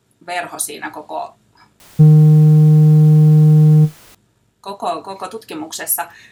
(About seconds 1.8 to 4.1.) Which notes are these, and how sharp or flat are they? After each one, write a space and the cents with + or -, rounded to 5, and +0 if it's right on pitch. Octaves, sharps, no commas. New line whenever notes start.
D#3 -25